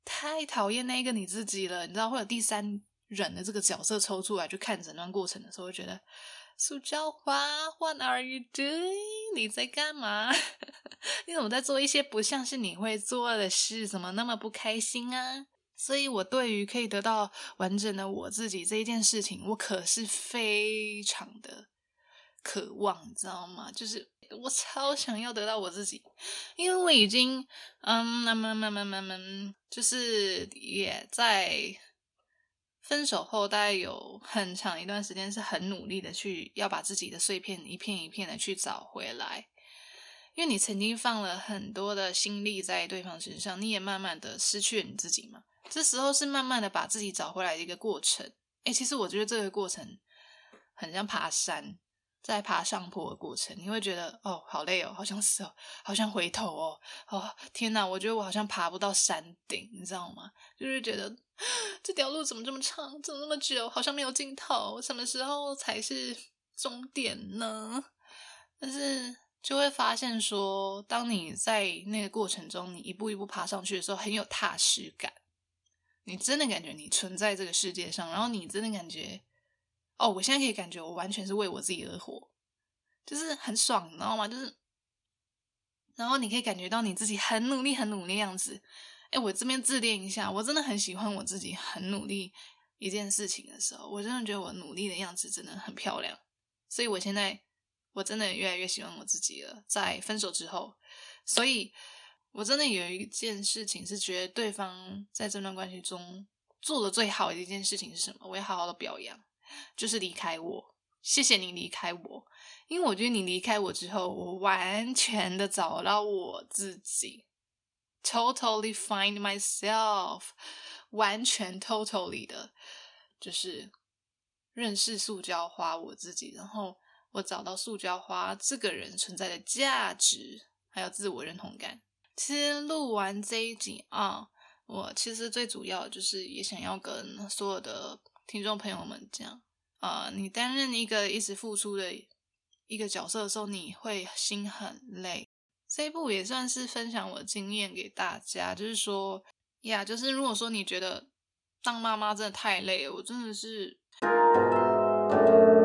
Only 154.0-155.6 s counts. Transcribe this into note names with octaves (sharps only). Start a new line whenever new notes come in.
G#3 D#4 F4 A#4
G#2 B2
E5 C6
F#2 A2 D4
F#2